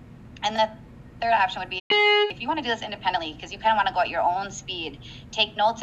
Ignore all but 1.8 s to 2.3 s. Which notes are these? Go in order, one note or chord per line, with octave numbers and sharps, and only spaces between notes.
G#4